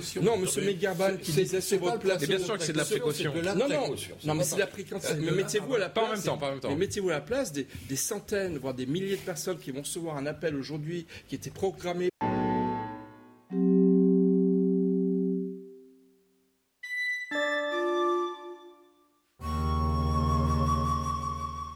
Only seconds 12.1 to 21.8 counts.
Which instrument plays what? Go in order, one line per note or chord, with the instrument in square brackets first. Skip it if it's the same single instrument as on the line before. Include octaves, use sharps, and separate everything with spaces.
[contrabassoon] B1 [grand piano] A2 G#3 [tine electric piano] A5
[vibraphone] F#3 C4 G4
[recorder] B6
[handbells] D4 D5 [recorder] A6
[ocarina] F4 [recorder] D6
[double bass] D#2 C#3 [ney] C#6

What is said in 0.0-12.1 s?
Non, monsieur Megarban qui disait sur votre place. bien sûr que c'est de la précaution. Non, non, non, mais c'est de la précaution. Mais mettez-vous à la place. Pas en même temps, pas en même temps. Mais mettez-vous à la place des, centaines, voire des milliers de personnes qui vont recevoir un appel aujourd'hui, qui était programmé